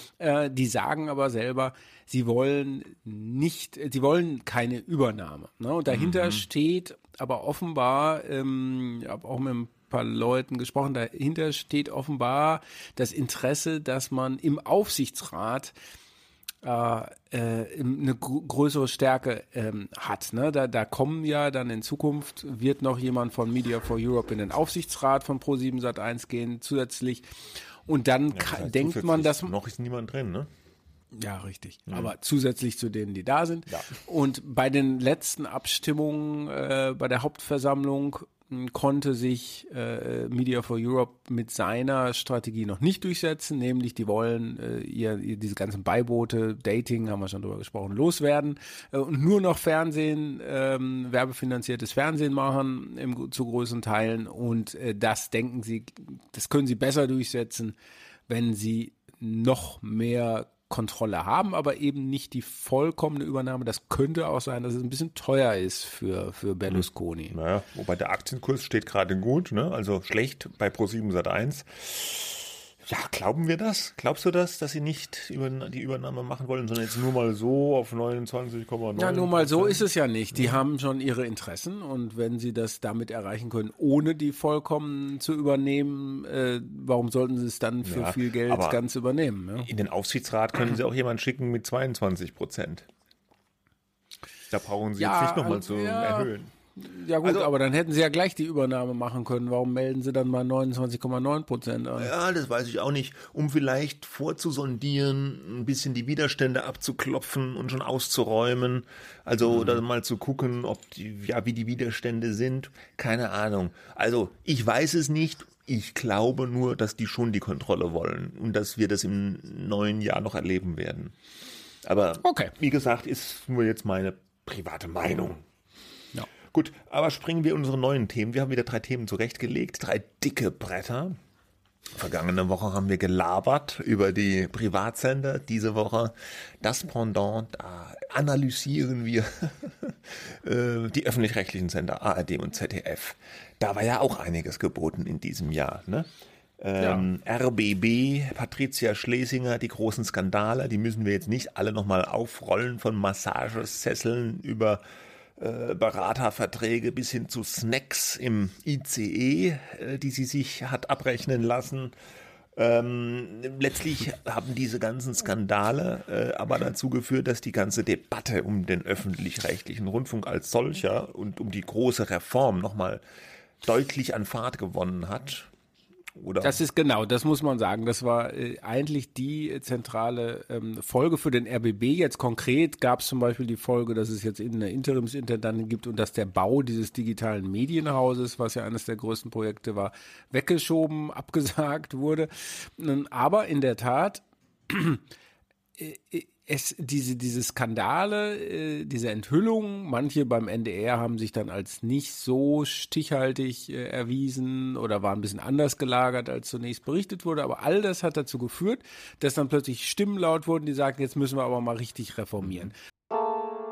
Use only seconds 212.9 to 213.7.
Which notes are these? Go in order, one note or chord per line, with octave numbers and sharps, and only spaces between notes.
A3 A#3 G#4 A5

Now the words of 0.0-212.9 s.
Äh, die sagen aber selber, sie wollen nicht, sie wollen keine Übernahme. Ne? Und dahinter mhm. steht aber offenbar, ähm, ich habe auch mit einem paar Leuten gesprochen, dahinter steht offenbar das Interesse, dass man im Aufsichtsrat äh, äh, eine größere Stärke ähm, hat. Ne? Da, da kommen ja dann in Zukunft, wird noch jemand von Media for Europe in den Aufsichtsrat von Pro7 Sat1 gehen, zusätzlich. Und dann ja, kann, denkt man, dass... Noch ist niemand drin, ne? Ja, richtig. Mhm. Aber zusätzlich zu denen, die da sind. Ja. Und bei den letzten Abstimmungen äh, bei der Hauptversammlung konnte sich äh, Media for Europe mit seiner Strategie noch nicht durchsetzen, nämlich die wollen äh, ihr, ihr diese ganzen Beiboote, Dating, haben wir schon drüber gesprochen, loswerden äh, und nur noch Fernsehen, ähm, werbefinanziertes Fernsehen machen im, zu großen Teilen. Und äh, das denken sie, das können sie besser durchsetzen, wenn sie noch mehr Kontrolle haben, aber eben nicht die vollkommene Übernahme. Das könnte auch sein, dass es ein bisschen teuer ist für, für Berlusconi. Naja, wobei der Aktienkurs steht gerade gut, ne? also schlecht bei Pro7 Sat1. Ja, glauben wir das? Glaubst du das, dass sie nicht über die Übernahme machen wollen, sondern jetzt nur mal so auf 29,9? Ja, nur mal so ist es ja nicht. Die ja. haben schon ihre Interessen und wenn sie das damit erreichen können, ohne die vollkommen zu übernehmen, äh, warum sollten sie es dann für ja, viel Geld ganz übernehmen? Ja? In den Aufsichtsrat können sie auch jemanden schicken mit 22 Prozent. Da brauchen sie jetzt nicht nochmal zu erhöhen. Ja gut, also, aber dann hätten sie ja gleich die Übernahme machen können. Warum melden sie dann mal 29,9 Prozent an? Ja, das weiß ich auch nicht. Um vielleicht vorzusondieren, ein bisschen die Widerstände abzuklopfen und schon auszuräumen. Also mhm. dann mal zu gucken, ob die, ja, wie die Widerstände sind. Keine Ahnung. Also ich weiß es nicht. Ich glaube nur, dass die schon die Kontrolle wollen und dass wir das im neuen Jahr noch erleben werden. Aber okay. wie gesagt, ist nur jetzt meine private Meinung. Gut, aber springen wir in unsere neuen Themen. Wir haben wieder drei Themen zurechtgelegt, drei dicke Bretter. Vergangene Woche haben wir gelabert über die Privatsender. Diese Woche das Pendant, da analysieren wir äh, die öffentlich-rechtlichen Sender ARD und ZDF. Da war ja auch einiges geboten in diesem Jahr. Ne? Ähm, ja. RBB, Patricia Schlesinger, die großen Skandale, die müssen wir jetzt nicht alle nochmal aufrollen von Massagesesseln über äh, Beraterverträge bis hin zu Snacks im ICE, äh, die sie sich hat abrechnen lassen. Ähm, letztlich haben diese ganzen Skandale äh, aber dazu geführt, dass die ganze Debatte um den öffentlich-rechtlichen Rundfunk als solcher und um die große Reform nochmal deutlich an Fahrt gewonnen hat. Oder? Das ist genau, das muss man sagen. Das war äh, eigentlich die zentrale ähm, Folge für den RBB. Jetzt konkret gab es zum Beispiel die Folge, dass es jetzt eine Interimsintendantin gibt und dass der Bau dieses digitalen Medienhauses, was ja eines der größten Projekte war, weggeschoben, abgesagt wurde. Aber in der Tat äh, äh, es diese diese Skandale, äh, diese Enthüllungen, manche beim NDR haben sich dann als nicht so stichhaltig äh, erwiesen oder waren ein bisschen anders gelagert, als zunächst berichtet wurde, aber all das hat dazu geführt, dass dann plötzlich Stimmen laut wurden, die sagten, jetzt müssen wir aber mal richtig reformieren.